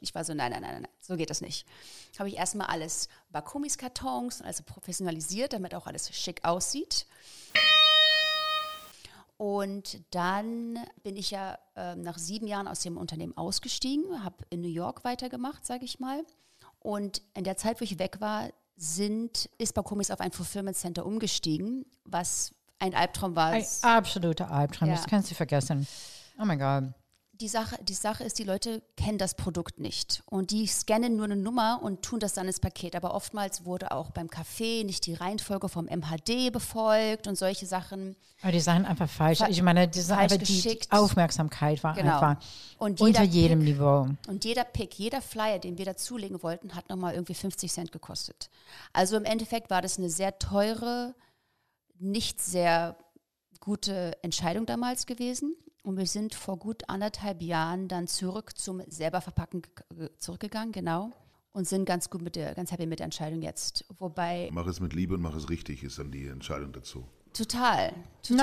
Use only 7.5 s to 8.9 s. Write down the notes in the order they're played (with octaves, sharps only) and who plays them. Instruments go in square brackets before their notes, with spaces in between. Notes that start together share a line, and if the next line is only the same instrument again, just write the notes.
[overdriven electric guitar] D#5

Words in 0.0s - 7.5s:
Ich war so, nein, nein, nein, nein, so geht das nicht. Habe ich erstmal alles Bakumis-Kartons, also professionalisiert, damit auch alles schick aussieht.